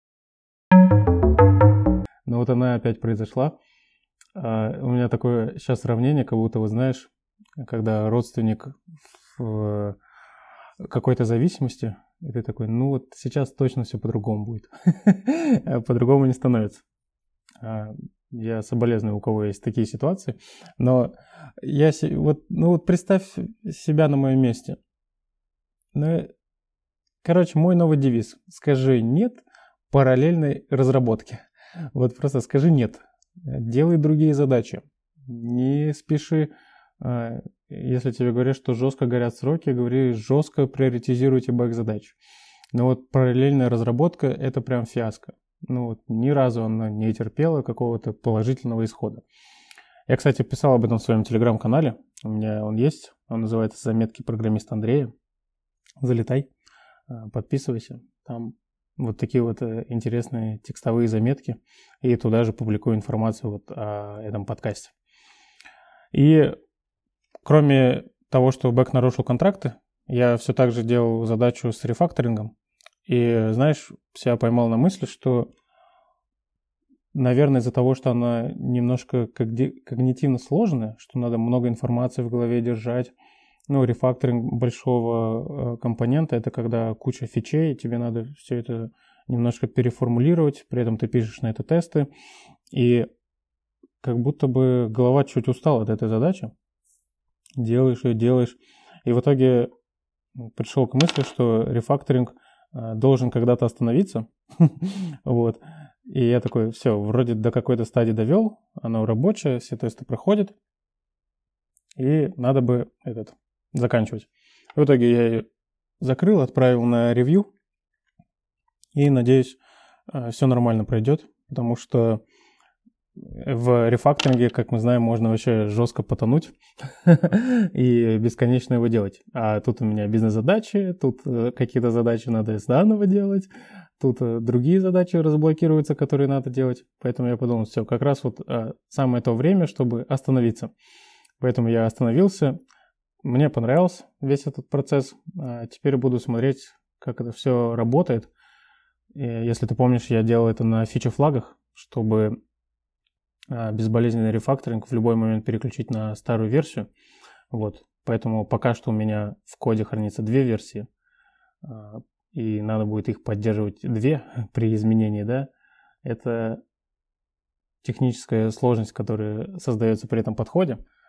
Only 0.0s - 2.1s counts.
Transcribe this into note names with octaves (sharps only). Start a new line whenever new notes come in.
F#3
G#2
F2
D2
G2
G#2
B1